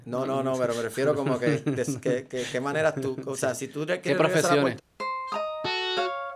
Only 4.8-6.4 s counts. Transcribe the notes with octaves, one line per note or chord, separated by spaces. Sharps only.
C5
D#5 A#5 D#6
F#4 A4
C#5 F5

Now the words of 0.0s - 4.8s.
No, no, no, pero me refiero como que, qué maneras tú, o sea, si tú ¿Qué profesiones?